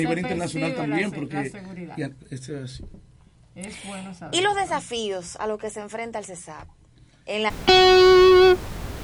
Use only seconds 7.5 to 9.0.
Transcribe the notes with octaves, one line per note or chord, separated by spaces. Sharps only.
F#4